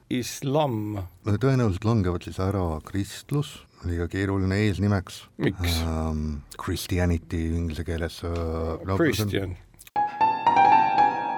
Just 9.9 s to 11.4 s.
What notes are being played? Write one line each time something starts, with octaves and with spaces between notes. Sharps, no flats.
G#5
A5
A#5
G5
G#5
A5
G#5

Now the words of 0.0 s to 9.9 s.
islam. tõenäoliselt langevad siis ära kristlus, liiga keeruline eesnimeks. miks um,? Christianity inglise keeles uh,. Christian